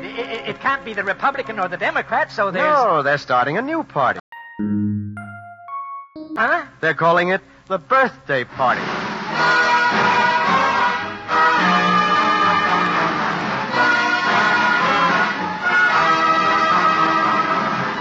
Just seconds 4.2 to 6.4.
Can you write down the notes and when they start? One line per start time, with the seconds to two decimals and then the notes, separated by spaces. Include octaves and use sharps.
4.32 A#5
4.59 G#2
5.17 F5
5.68 C#6
6.16 D#4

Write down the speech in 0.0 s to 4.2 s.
It, it- it can't be the Republican or the Democrat, so there's. No, they're starting a new party.